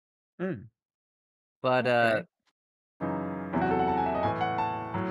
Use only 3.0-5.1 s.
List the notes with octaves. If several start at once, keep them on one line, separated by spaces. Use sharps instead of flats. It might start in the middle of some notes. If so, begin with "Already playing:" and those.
Already playing: F#2 C#3 E3 D#4
E2 C3 F#3 E4
F#4
A4
F#5
A5
G#5
E5
D#5
A2 E3 G#5
F#5
A5
A2 F#3